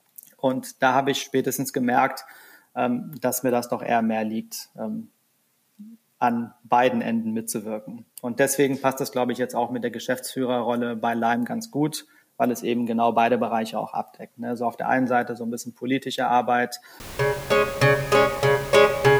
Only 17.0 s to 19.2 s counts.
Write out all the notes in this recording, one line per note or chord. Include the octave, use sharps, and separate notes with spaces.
C#3
G#3 C#4
C#3
G#3 C#4
C#3
G#3 C#4
C#3